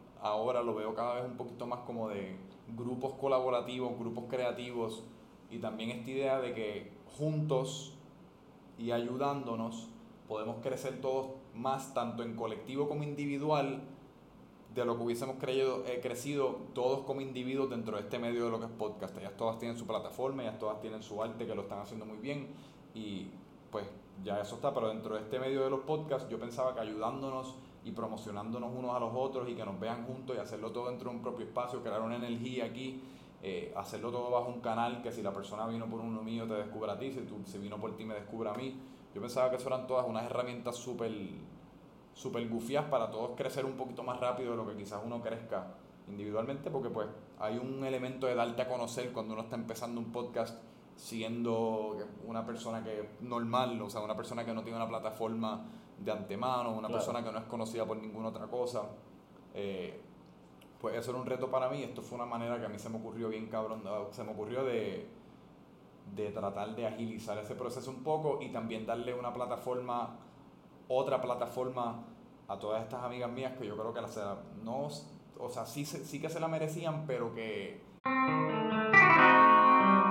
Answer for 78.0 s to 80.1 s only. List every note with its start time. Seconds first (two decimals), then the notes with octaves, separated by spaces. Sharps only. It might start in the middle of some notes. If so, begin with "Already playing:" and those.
78.06 C4
78.28 D#3
78.49 A3
78.72 A3
78.93 D#3 G4
79.02 F#4
79.10 E4
79.15 C4 D#4 F#4
79.37 A3
79.59 C4
79.80 G3